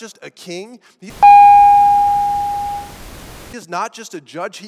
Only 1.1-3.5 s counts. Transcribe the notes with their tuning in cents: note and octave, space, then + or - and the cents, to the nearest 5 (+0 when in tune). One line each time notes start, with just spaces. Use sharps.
G#5 -35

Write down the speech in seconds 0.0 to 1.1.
just a king, he